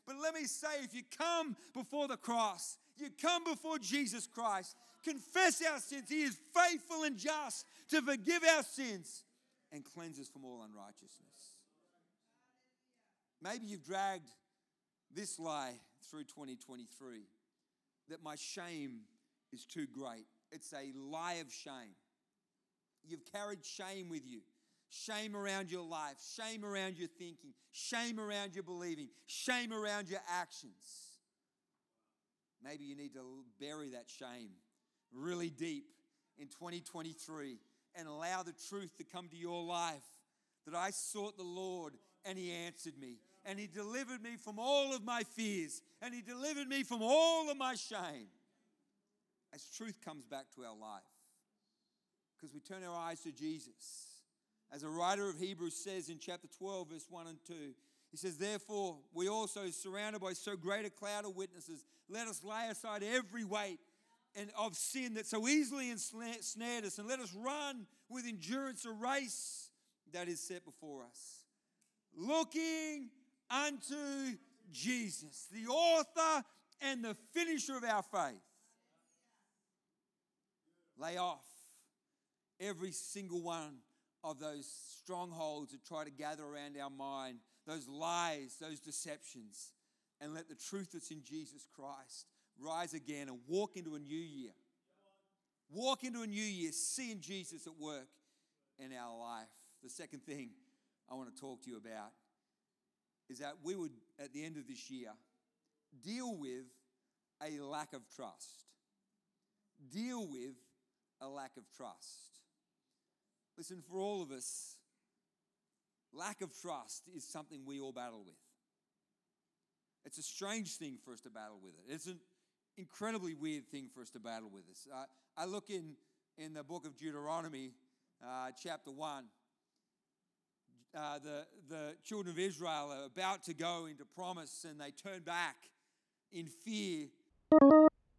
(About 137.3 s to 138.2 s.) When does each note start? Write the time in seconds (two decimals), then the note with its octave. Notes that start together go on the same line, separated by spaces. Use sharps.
137.52 D#4
137.61 C#4
137.71 D#4